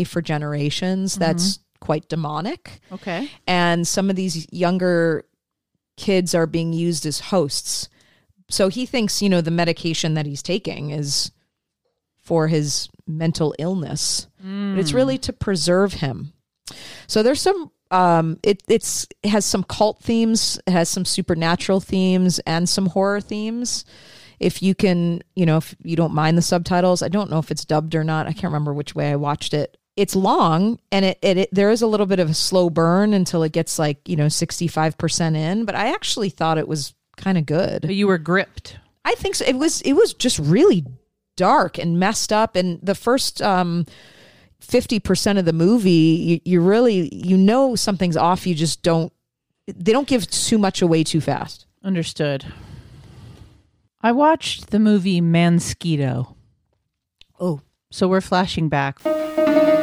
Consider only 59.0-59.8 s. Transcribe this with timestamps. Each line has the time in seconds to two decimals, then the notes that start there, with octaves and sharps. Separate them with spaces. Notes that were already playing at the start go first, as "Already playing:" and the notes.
59.05 D#4
59.37 D#4
59.47 D4
59.56 D#4
59.67 D#4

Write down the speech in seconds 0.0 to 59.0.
for generations. Mm-hmm. That's quite demonic Okay. and some of these younger kids are being used as hosts. So he thinks, you know, the medication that he's taking is for his mental illness, but it's mm. really to preserve him. So there's some um it it's it has some cult themes, it has some supernatural themes and some horror themes. If you can, you know, if you don't mind the subtitles, I don't know if it's dubbed or not. I can't remember which way I watched it. It's long and it, it, it there is a little bit of a slow burn until it gets like, you know, 65% in, but I actually thought it was kind of good. But you were gripped. I think so. It was it was just really dark and messed up. And the first um, fifty percent of the movie, you, you really you know something's off. You just don't. They don't give too much away too fast. Understood. I watched the movie Mansquito. Oh, So we're flashing back.